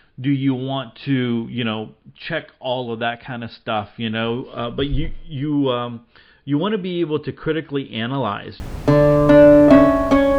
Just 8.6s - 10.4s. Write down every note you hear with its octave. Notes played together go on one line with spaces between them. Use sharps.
D3
D4
C#4 E5
C#4 C#5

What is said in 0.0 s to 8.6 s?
do you want to you know check all of that kind of stuff, you know, uh, but you you um, you want to be able to critically analyze.